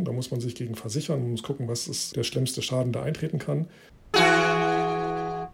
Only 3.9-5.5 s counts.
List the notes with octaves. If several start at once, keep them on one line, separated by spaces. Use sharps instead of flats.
E3 F#4 G#4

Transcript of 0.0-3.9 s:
Da muss man sich gegen versichern. Man muss gucken, was ist der schlimmste Schaden, der eintreten kann.